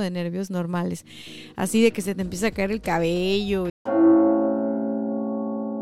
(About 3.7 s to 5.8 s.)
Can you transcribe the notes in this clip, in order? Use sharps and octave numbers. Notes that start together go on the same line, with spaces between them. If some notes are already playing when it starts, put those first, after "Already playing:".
A2 C3 C#4 F5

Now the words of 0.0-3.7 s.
de nervios normales. Así de que se te empieza a caer el cabello